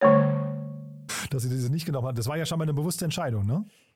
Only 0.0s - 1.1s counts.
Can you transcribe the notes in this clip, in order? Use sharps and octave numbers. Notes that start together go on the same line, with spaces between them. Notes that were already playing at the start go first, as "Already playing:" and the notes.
D3 G3 A3 C#5